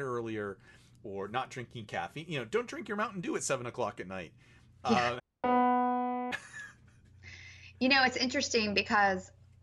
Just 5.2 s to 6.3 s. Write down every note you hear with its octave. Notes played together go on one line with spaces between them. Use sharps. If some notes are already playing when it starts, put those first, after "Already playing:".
B3